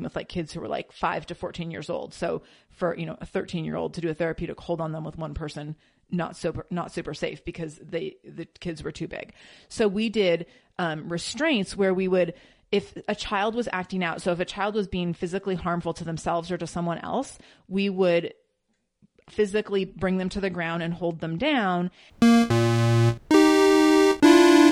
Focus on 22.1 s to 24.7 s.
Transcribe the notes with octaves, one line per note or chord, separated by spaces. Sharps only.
A#3
A#2
D#4 G4
D4 E4 F4